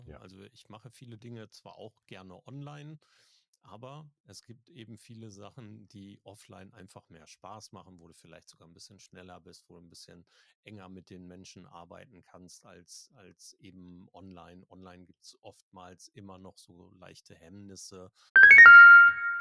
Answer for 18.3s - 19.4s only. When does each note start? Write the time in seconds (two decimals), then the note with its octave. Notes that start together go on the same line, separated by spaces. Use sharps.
18.36 G6
18.43 G#6
18.51 C#7
18.58 A#6
18.66 F6